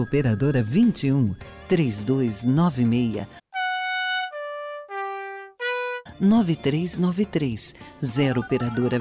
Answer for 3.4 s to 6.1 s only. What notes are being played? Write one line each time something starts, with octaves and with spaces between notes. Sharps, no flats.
F#5
D5
G4
B4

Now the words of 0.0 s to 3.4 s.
operadora 21 3296